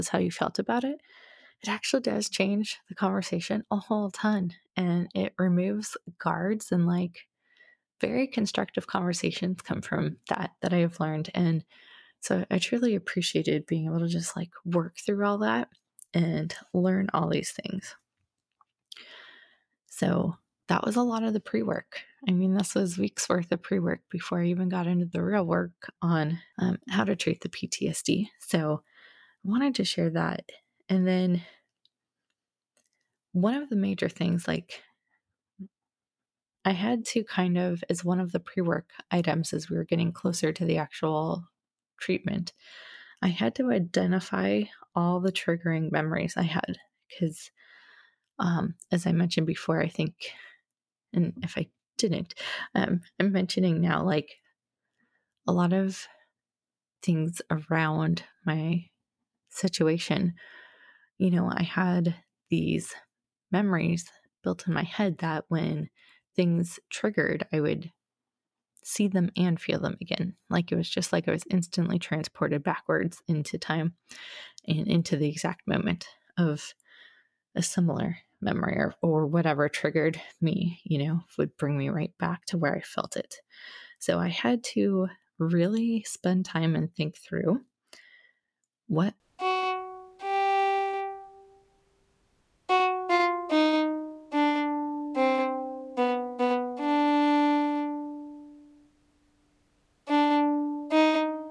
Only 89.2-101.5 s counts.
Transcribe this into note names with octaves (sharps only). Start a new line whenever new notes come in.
F#4
G4
F#4
F4
D#4
D4
C4
B3
B3
D4
D4
D#4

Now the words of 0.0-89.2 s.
is how you felt about it. It actually does change the conversation a whole ton and it removes guards and like very constructive conversations come from that that I have learned. And so I truly appreciated being able to just like work through all that and learn all these things. So that was a lot of the pre work. I mean, this was weeks worth of pre work before I even got into the real work on um, how to treat the PTSD. So I wanted to share that. And then one of the major things, like, I had to kind of, as one of the pre work items, as we were getting closer to the actual treatment, I had to identify all the triggering memories I had. Because, um, as I mentioned before, I think and if I didn't, um, I'm mentioning now like a lot of things around my situation. You know, I had these memories built in my head that when things triggered, I would see them and feel them again. Like it was just like I was instantly transported backwards into time and into the exact moment of a similar memory or, or whatever triggered me, you know, would bring me right back to where I felt it. So I had to really spend time and think through what